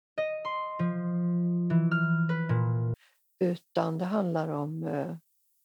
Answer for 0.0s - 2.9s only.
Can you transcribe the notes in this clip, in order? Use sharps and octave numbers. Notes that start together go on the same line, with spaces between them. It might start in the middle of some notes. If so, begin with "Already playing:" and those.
D#5
C6
F3
E3
F6
B4
A#2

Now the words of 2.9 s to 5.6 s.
utan det handlar om eh,